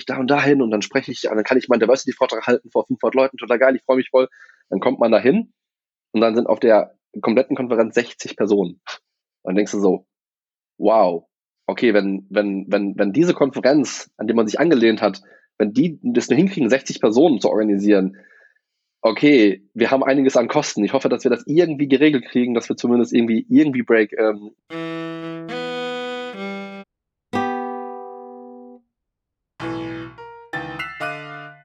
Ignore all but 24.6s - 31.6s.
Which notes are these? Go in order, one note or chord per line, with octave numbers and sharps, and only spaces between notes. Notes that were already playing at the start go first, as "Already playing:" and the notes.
E3
B3
G3
B3 G4
B1 A2 E3
A#4
C#2 D#3 E3 G5 A6
E6 F#6 B6 C7 E7 F7
D3 D#5 F5 D6 F#6 D#7